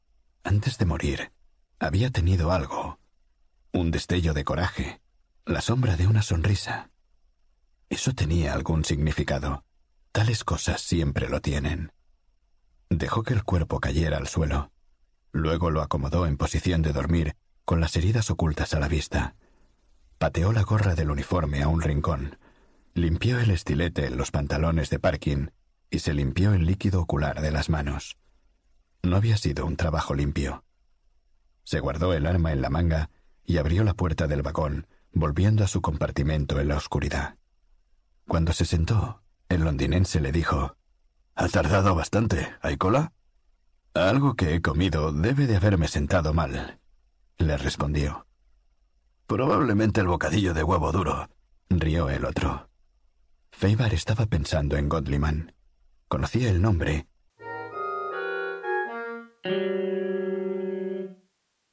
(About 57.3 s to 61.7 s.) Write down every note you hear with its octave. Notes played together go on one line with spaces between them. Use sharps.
C#2 A2 A#4
C#2 G3 F5 D#6
F3 G4 A#4 B4 C#5 F6
F#4 G#4 A#4 G#5
A#3
F#3 G3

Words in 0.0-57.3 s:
Antes de morir, había tenido algo. Un destello de coraje. La sombra de una sonrisa. Eso tenía algún significado. Tales cosas siempre lo tienen. Dejó que el cuerpo cayera al suelo. Luego lo acomodó en posición de dormir, con las heridas ocultas a la vista. Pateó la gorra del uniforme a un rincón. Limpió el estilete en los pantalones de parking y se limpió el líquido ocular de las manos. No había sido un trabajo limpio. Se guardó el arma en la manga y abrió la puerta del vagón, volviendo a su compartimento en la oscuridad. Cuando se sentó, el londinense le dijo Ha tardado bastante. ¿Hay cola? Algo que he comido debe de haberme sentado mal, le respondió. Probablemente el bocadillo de huevo duro, rió el otro. Feibar estaba pensando en Godliman. Conocía el nombre,